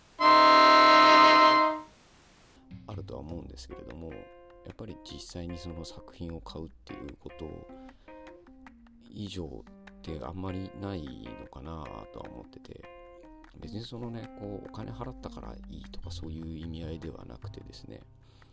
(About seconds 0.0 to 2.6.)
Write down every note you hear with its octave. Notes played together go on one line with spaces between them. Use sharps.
D#4 E5 C6